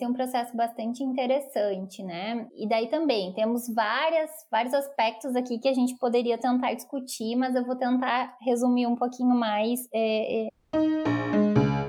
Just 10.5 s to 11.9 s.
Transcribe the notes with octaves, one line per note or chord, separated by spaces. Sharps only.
D#4
A#1
G#3
C#2